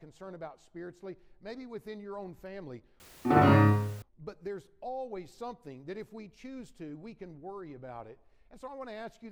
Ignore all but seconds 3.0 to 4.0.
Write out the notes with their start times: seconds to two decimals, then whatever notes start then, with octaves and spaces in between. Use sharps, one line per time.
3.25 B2
3.30 D3
3.36 G2
3.42 C#3
3.47 G#2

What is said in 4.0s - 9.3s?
But there's always something that if we choose to, we can worry about it. And so I want to ask you